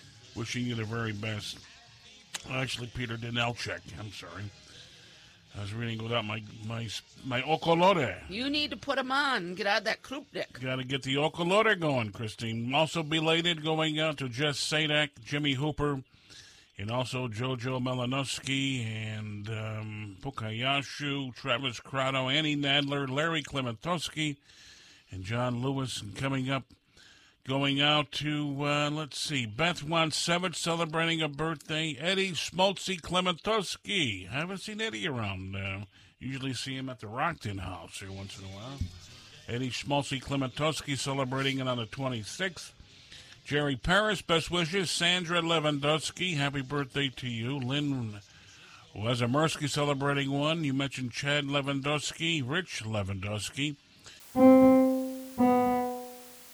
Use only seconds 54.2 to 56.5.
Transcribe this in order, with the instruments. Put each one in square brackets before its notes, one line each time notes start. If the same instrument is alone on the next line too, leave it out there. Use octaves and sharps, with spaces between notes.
[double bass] C4
B3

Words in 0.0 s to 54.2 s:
Wishing you the very best. Actually, Peter Denelchek, I'm sorry. I was reading without my my my ocolore. you need to put them on. Get out of that Krupnik. Got to get the Okolore going, Christine. Also belated going out to Jess Sadak, Jimmy Hooper, and also Jojo Melanowski and um, Pukayashu, Travis Crotto, Annie Nadler, Larry Klementowski, and John Lewis. And coming up, going out to, uh, let's see, Beth Wansevich celebrating a birthday. Eddie Smoltzy Klementowski. Haven't seen Eddie around. Uh, usually see him at the Rockton House here once in a while. Eddie Schmaltzy Klementowski celebrating it on the 26th. Jerry Paris, best wishes. Sandra Lewandowski, happy birthday to you. Lynn Wazamersky celebrating one. You mentioned Chad Lewandowski, Rich Lewandowski.